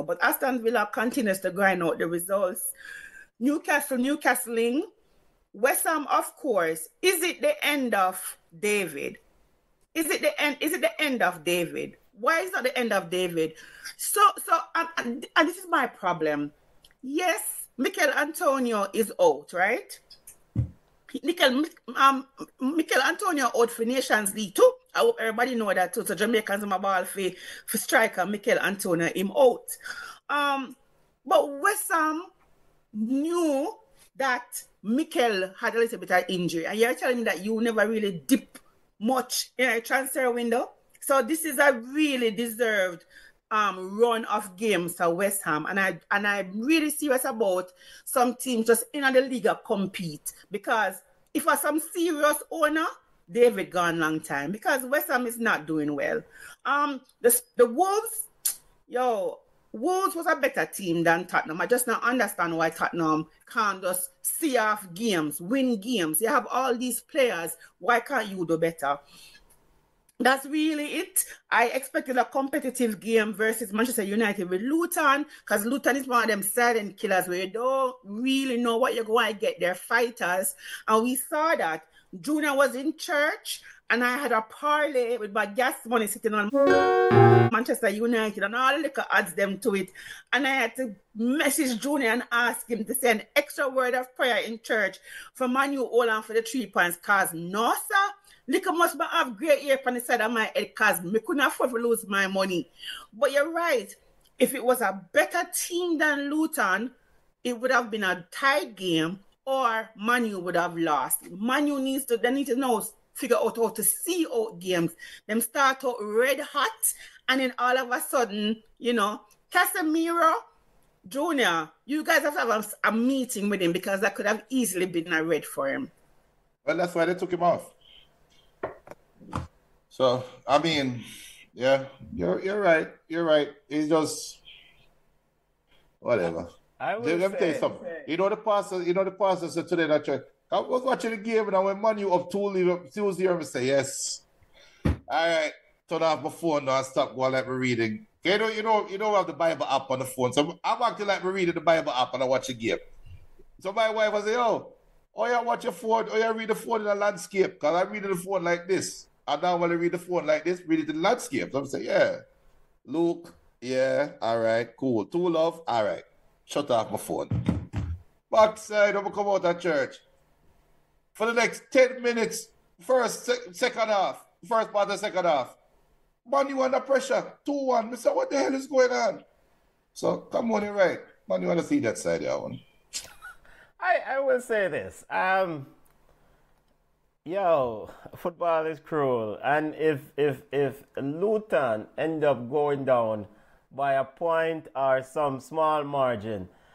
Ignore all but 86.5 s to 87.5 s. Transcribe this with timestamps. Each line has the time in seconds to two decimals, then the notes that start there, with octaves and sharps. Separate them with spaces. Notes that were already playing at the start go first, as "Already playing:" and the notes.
86.52 C#4
86.67 F#4 A#4 G6
87.11 A#2 G4
87.30 F#4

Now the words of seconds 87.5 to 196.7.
Manchester United and all the adds them to it. And I had to message Junior and ask him to send extra word of prayer in church for Manu Olan for the three points cause no sir Liquor must have great ear on the side of my head because me couldn't afford to lose my money. But you're right. If it was a better team than Luton, it would have been a tight game or Manu would have lost. Manu needs to they need to know figure out how to see out games. Them start out red hot and then all of a sudden, you know, Casemiro, Junior, you guys have to have a, a meeting with him because that could have easily been a red for him. Well, that's why they took him off. So I mean, yeah, you're you're right. You're right. It's just whatever. I would Let me tell you something. You know the pastor. You know the pastor said today that church. I was watching the game and I went, man, you up two two zero. I say yes. All right. Turn off my phone now and stop while I'm reading. You know, you know, you we have the Bible app on the phone. So I'm acting like we're reading the Bible app and I watch a game. So my wife was say, "Oh, oh yeah, watch your phone. Oh yeah, read the phone in the landscape." Because I read the phone like this. And now want to read the phone like this, read it in the landscape. So I'm saying, "Yeah, Luke, yeah, all right, cool. Two love, all right. Shut off my phone." Backside, I'm gonna come out of church for the next ten minutes. First, sec- second half, first part of second half. Man, you under pressure. 2 1. Mister, what the hell is going on? So come on, you're right. Man, you want to see that side, yeah, one. I, I will say this. Um, yo, football is cruel, and if if if Luton end up going down by a point or some small margin,